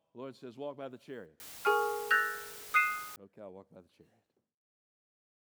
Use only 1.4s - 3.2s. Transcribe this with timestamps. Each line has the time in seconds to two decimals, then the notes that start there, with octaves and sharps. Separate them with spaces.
1.65 G#4 A#4 G#5 C#6 F6
2.11 E6 F#6 G6 A6 A#6 F7
2.74 D#6 F#6 C7 D#7 E7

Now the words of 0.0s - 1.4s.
the Lord says, Walk by the chariot.